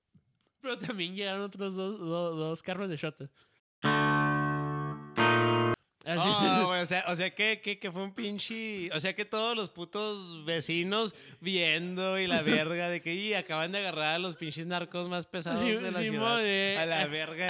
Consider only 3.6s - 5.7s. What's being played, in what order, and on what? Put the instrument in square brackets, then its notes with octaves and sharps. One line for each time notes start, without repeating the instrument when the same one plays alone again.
[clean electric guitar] D2 D3 A3
A#2 A3 D#4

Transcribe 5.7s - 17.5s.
Así. Oh, o sea, o sea que, que, que fue un pinche. O sea que todos los putos vecinos viendo y la verga de que y acaban de agarrar a los pinches narcos más pesados Sí, de la sí, ciudad. mode. a la Ah, verga.